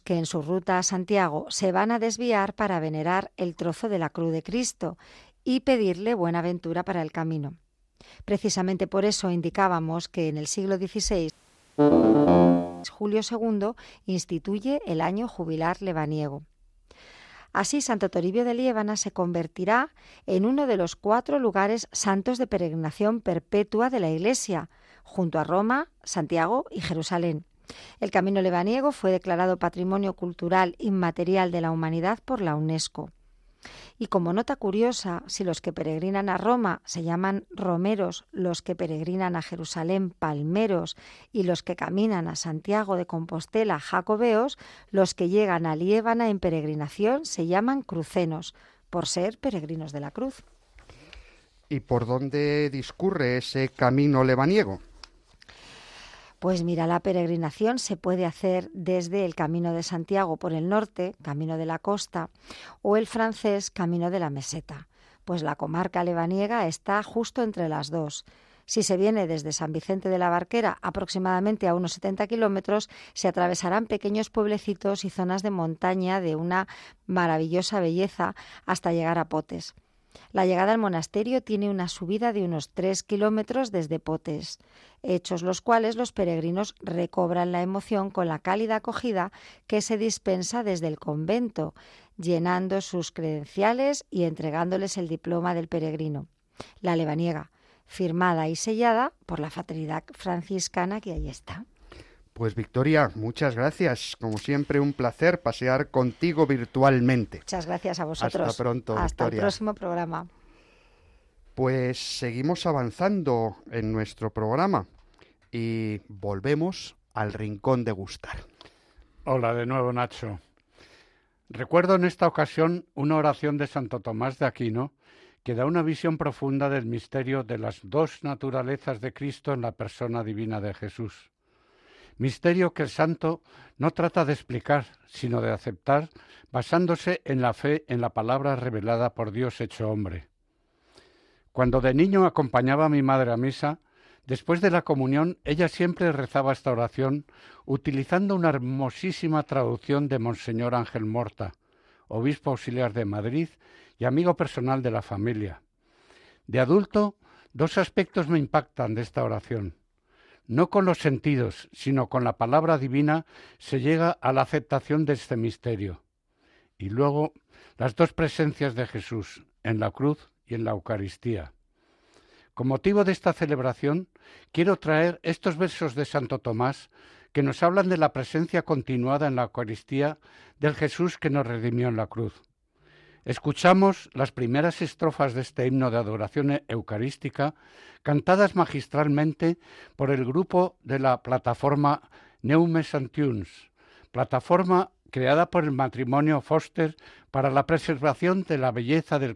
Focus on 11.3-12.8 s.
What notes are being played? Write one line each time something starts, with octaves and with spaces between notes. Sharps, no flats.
D3
E2
A2
D3
F2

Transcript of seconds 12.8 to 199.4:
Julio II instituye el año jubilar lebaniego. Así, Santo Toribio de Liébana se convertirá en uno de los cuatro lugares santos de peregrinación perpetua de la Iglesia, junto a Roma, Santiago y Jerusalén. El camino lebaniego fue declarado Patrimonio Cultural Inmaterial de la Humanidad por la UNESCO. Y como nota curiosa, si los que peregrinan a Roma se llaman romeros, los que peregrinan a Jerusalén palmeros y los que caminan a Santiago de Compostela jacobeos, los que llegan a Liébana en peregrinación se llaman crucenos, por ser peregrinos de la cruz. ¿Y por dónde discurre ese camino lebaniego? Pues mira, la peregrinación se puede hacer desde el Camino de Santiago por el norte, Camino de la Costa, o el francés Camino de la Meseta. Pues la comarca lebaniega está justo entre las dos. Si se viene desde San Vicente de la Barquera, aproximadamente a unos 70 kilómetros, se atravesarán pequeños pueblecitos y zonas de montaña de una maravillosa belleza hasta llegar a Potes. La llegada al monasterio tiene una subida de unos tres kilómetros desde Potes, hechos los cuales los peregrinos recobran la emoción con la cálida acogida que se dispensa desde el convento, llenando sus credenciales y entregándoles el diploma del peregrino, la lebaniega, firmada y sellada por la fraternidad franciscana que ahí está. Pues Victoria, muchas gracias. Como siempre, un placer pasear contigo virtualmente. Muchas gracias a vosotros. Hasta pronto. Hasta el próximo programa. Pues seguimos avanzando en nuestro programa y volvemos al rincón de gustar. Hola de nuevo, Nacho. Recuerdo en esta ocasión una oración de Santo Tomás de Aquino que da una visión profunda del misterio de las dos naturalezas de Cristo en la persona divina de Jesús. Misterio que el santo no trata de explicar, sino de aceptar, basándose en la fe en la palabra revelada por Dios hecho hombre. Cuando de niño acompañaba a mi madre a misa, después de la comunión ella siempre rezaba esta oración utilizando una hermosísima traducción de Monseñor Ángel Morta, obispo auxiliar de Madrid y amigo personal de la familia. De adulto, dos aspectos me impactan de esta oración. No con los sentidos, sino con la palabra divina se llega a la aceptación de este misterio. Y luego las dos presencias de Jesús, en la cruz y en la Eucaristía. Con motivo de esta celebración, quiero traer estos versos de Santo Tomás que nos hablan de la presencia continuada en la Eucaristía del Jesús que nos redimió en la cruz. Escuchamos las primeras estrofas de este himno de adoración eucarística cantadas magistralmente por el grupo de la plataforma Neume Santunes, plataforma creada por el matrimonio Foster para la preservación de la belleza del